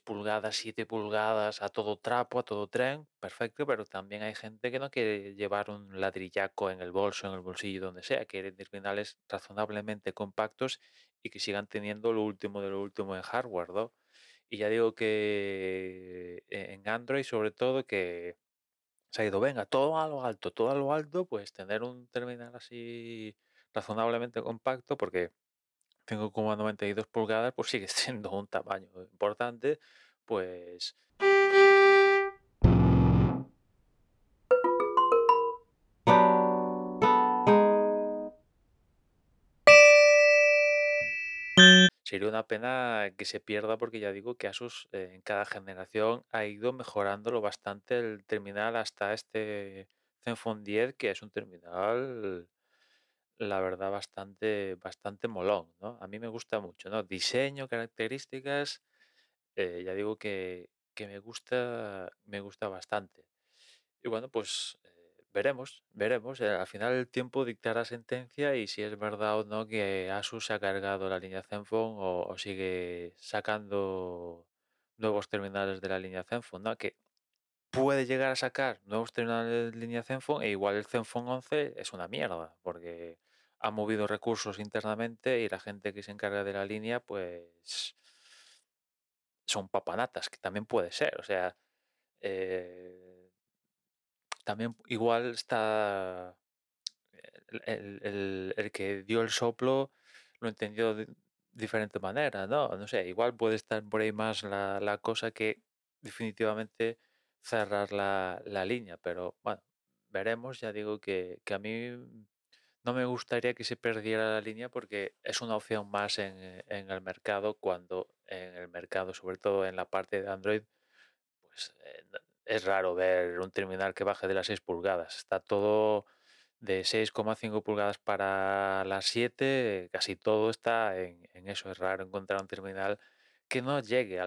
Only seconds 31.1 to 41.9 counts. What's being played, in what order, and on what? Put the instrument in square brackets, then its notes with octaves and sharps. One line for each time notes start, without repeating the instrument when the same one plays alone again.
[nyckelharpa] G4
G4
[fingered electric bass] C2 A2 C3 F3
[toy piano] B4
F4
G#4
C6
A#4
B5
[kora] F#3 B3 D4 G4
B3 A4
G#3 D#4 G#4
[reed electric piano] D5 [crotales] B6 D7 E7
[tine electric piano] F#3 [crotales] G6 A6 G7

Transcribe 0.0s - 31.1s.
pulgadas, 7 pulgadas, a todo trapo, a todo tren, perfecto, pero también hay gente que no quiere llevar un ladrillaco en el bolso, en el bolsillo, donde sea, quiere terminales razonablemente compactos y que sigan teniendo lo último de lo último en hardware, ¿no? Y ya digo que eh, en Android, sobre todo, que se ha ido, venga, todo a lo alto, todo a lo alto, pues tener un terminal así razonablemente compacto, porque 5,92 pulgadas, pues sigue siendo un tamaño importante, pues